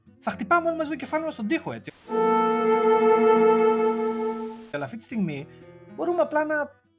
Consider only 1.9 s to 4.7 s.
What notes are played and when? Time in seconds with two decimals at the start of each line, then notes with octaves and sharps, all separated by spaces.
2.08 A#3 A4